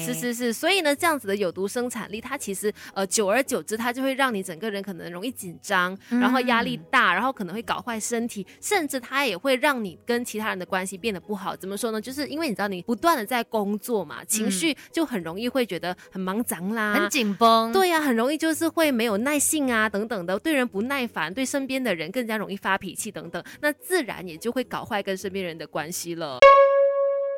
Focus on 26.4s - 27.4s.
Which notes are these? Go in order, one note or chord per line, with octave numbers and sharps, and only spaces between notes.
C#5